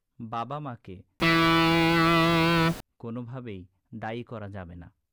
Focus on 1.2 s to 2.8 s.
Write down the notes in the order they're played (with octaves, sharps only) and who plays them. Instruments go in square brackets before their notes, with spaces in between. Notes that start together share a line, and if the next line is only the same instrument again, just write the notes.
[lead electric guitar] E3